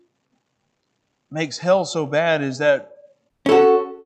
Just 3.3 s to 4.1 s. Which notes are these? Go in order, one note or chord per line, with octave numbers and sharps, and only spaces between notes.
C#4 F#4 A4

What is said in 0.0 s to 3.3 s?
makes hell so bad is that